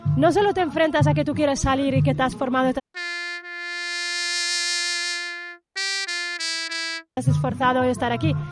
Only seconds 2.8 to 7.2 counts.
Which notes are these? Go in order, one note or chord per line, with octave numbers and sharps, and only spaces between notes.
F4
F4
G4
F4
E4
E4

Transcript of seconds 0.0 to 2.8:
no solo te enfrentas a que tú quieres salir y que te has formado, te